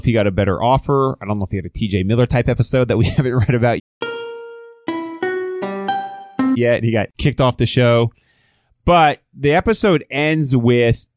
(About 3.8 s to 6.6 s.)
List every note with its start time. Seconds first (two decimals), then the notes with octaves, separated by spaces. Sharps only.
4.02 A#4
4.88 E4
5.23 F#4
5.62 G3
5.88 G5
6.39 C4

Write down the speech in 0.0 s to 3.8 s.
he got a better offer. I don't know if he had a TJ Miller type episode that we haven't read about